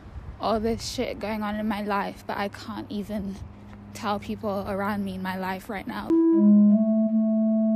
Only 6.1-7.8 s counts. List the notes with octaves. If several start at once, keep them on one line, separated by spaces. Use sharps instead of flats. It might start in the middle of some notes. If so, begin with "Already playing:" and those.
Already playing: E4
G#3
A3
A3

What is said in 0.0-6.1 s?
all this shit going on in my life, but I can't even tell people around me in my life right now.